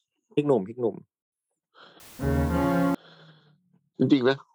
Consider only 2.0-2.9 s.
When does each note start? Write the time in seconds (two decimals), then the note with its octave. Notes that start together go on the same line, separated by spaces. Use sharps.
2.20 D#2 C#3
2.51 F3 C#4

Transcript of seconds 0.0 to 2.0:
พริกหนุ่มพริกหนุ่ม